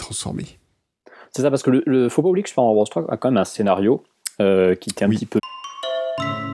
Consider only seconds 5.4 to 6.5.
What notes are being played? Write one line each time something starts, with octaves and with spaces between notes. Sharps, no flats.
C6
C#6
C5 E5 F#7
A2 C#3 C6 E6 B6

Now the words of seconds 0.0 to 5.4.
transformé. C'est ça, parce que le, le- faut pas oublier que Super Mario Bros 3 a quand même un scénario euh, qui était un Oui. petit peu